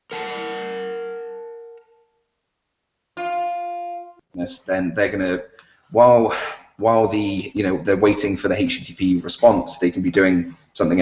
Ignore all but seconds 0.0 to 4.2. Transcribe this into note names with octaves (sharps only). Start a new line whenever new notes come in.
A#4 F#5 A5
F4